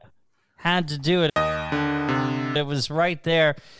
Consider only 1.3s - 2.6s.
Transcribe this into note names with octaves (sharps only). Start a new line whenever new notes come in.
D#2 D#5
D3
C3